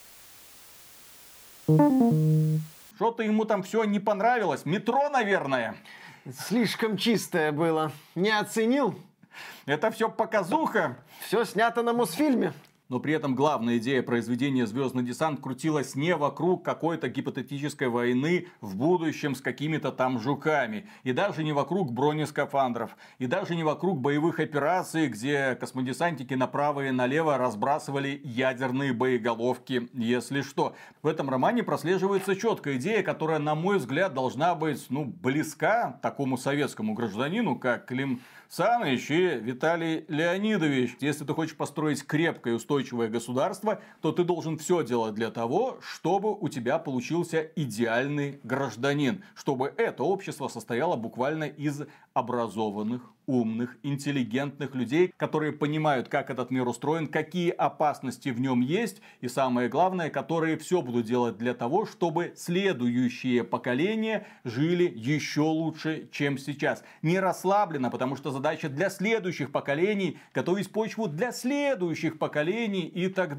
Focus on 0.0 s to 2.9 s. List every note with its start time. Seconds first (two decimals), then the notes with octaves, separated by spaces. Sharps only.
1.69 D#3
1.79 D4
1.90 C4
2.00 A#3
2.11 D#3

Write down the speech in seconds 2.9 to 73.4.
Что-то ему там все не понравилось. Метро, наверное. Слишком чистое было. Не оценил? Это все показуха. Все снято на Мосфильме. Но при этом главная идея произведения «Звездный десант» крутилась не вокруг какой-то гипотетической войны в будущем с какими-то там жуками, и даже не вокруг бронескафандров, и даже не вокруг боевых операций, где космодесантники направо и налево разбрасывали ядерные боеголовки, если что. В этом романе прослеживается четкая идея, которая, на мой взгляд, должна быть ну, близка такому советскому гражданину, как Клим Саныч и Виталий Леонидович. Если ты хочешь построить крепкое и государство, то ты должен все делать для того, чтобы у тебя получился идеальный гражданин. Чтобы это общество состояло буквально из образованных, умных, интеллигентных людей, которые понимают, как этот мир устроен, какие опасности в нем есть, и самое главное, которые все будут делать для того, чтобы следующие поколения жили еще лучше, чем сейчас. Не расслабленно, потому что задача для следующих поколений готовить почву для следующих поколений и так